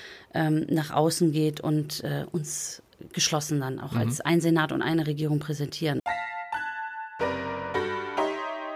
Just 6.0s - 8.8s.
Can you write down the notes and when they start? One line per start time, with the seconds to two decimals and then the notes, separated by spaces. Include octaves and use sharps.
6.06 F5 A5 A#6 B6
6.52 A5 F#6 G#6
7.19 F#1 C3 A#4 B4 D5 A#6
7.74 G2 F#4 A4 B5 G6 A#6
8.17 D#4 G4 C#5 E5 A#5 C6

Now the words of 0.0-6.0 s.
ähm, nach außen geht und äh, uns geschlossen dann auch als ein Senat und eine Regierung präsentieren.